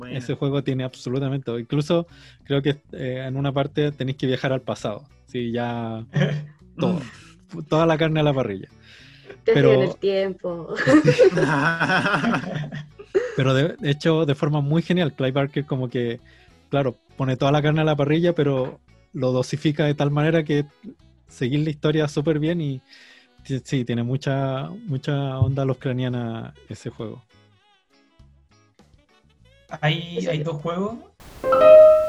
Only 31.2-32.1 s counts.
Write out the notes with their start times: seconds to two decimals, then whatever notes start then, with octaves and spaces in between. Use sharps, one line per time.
31.44 C5
31.52 E6
31.61 D#5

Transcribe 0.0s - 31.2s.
Ese juego tiene absolutamente todo. Incluso creo que en una parte tenéis que viajar al pasado. Sí, ya todo toda la carne a la parrilla. pero el tiempo. pero de, hecho, de forma muy genial, Clive Barker como que, claro, pone toda la carne a la parrilla, pero lo dosifica de tal manera que seguir la historia súper bien y sí, tiene mucha, mucha onda los craniana ese juego. Hay, hay dos juegos.